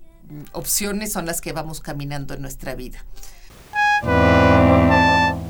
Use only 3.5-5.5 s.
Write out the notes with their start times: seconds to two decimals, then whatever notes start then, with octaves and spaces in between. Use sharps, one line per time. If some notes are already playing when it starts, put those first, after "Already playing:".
3.74 G#5
4.06 E2 G#2 C4 B4 D5
4.90 A5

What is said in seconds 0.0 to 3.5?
opciones son las que vamos caminando en nuestra vida.